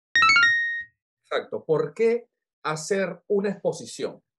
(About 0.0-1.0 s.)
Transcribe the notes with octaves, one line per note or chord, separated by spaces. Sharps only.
A#6
E6
C#7
F6
A#6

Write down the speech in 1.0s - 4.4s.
Exacto. ¿Por qué hacer una exposición